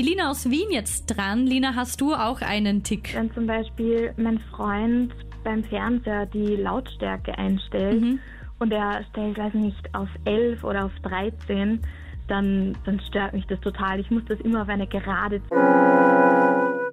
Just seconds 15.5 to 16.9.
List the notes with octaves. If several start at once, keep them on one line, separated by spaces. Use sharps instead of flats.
C#3 F3 F#3 C4 C#4 B4